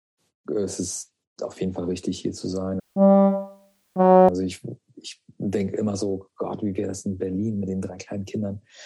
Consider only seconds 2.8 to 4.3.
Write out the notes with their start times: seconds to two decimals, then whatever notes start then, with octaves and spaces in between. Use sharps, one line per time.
2.97 G3
3.97 F#3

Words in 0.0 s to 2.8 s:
es ist auf jeden Fall richtig, hier zu sein.